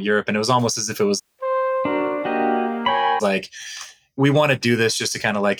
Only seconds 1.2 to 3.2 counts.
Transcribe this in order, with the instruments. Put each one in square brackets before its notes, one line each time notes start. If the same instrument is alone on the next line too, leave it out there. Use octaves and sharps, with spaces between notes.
[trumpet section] C5
[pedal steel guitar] D4 [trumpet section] F#4 A#4
[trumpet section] A#3 [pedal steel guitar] F#4 G4 D#5
[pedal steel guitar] A#4 G5 B5 [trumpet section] C#5 G#5